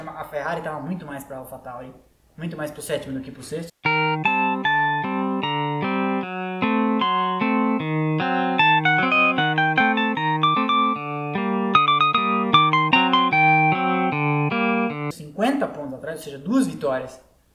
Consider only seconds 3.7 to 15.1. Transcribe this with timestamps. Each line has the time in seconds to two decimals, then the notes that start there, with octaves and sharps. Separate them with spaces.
3.85 D#3 A#4
4.25 G3 C4 A5
4.64 D3 A5
5.04 G3 C4
5.43 D3 A#5
5.82 G3 C4
6.23 F#3
6.62 A3 C4
7.01 F#3 C6
7.41 A3 C4
7.80 D#3
8.20 F#3 C4
8.59 D#3 A5
8.85 F#5
8.98 F#3 C4
9.12 D#5
9.38 D#3 F#5
9.58 G5
9.77 A3 C4 G5
9.97 A5
10.17 D#3 A#5
10.43 D6
10.56 A3 C4
10.69 D6
10.96 D3
11.35 G3 A#3
11.75 D3 D#6
11.88 D6
12.01 D#6
12.14 G3 A#3 D#6
12.53 D#3 D6
12.73 C6
12.93 F#3 C4 A#5
13.13 C6
13.32 D#3 G5
13.72 F#3 C4
14.12 D3
14.51 G3 A#3
14.90 D3